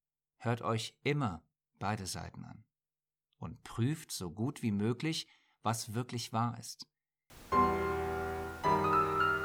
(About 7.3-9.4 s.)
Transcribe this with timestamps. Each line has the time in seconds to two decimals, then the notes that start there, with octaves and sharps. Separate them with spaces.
7.52 E2 B2 G3 C6
8.64 F#2 D#3 G3 B5
8.84 D#6
8.93 E6
9.20 F6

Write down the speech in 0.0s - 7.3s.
Hört euch immer beide Seiten an und prüft so gut wie möglich, was wirklich wahr ist.